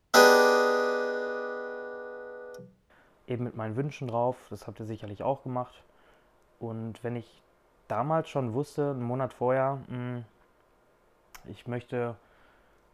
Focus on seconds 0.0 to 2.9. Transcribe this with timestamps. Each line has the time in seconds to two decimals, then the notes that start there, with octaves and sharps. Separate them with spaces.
0.14 B3 D4 D#4 G4 G#4